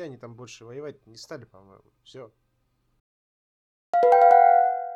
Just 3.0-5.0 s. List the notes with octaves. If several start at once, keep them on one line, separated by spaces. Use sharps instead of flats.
F5
B4
G5
F5
F#5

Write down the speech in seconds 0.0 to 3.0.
они там больше воевать не стали, по-моему. Все.